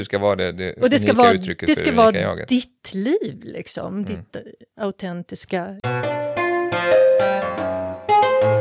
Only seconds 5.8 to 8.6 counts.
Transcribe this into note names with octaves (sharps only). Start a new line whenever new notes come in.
B2
D4
F4
F3
D#5
G3
F2
F#2
G#4
C5
A2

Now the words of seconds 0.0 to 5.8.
ska vara det, det Och det ska unika vara, uttrycket det för ska det unika vara jaget. ditt liv, liksom. Mm. Ditt autentiska,